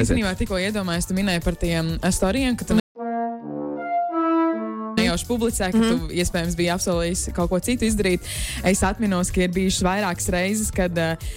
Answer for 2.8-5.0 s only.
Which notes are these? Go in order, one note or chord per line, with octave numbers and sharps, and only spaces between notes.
A#3
D2
F5
E4
A3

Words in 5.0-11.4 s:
mm. nejauši publicē, ka mm. tu iespējams biji apsolījis kaut ko citu izdarīt. Es atminos, ka ir bijušas vairākas reizes, kad uh,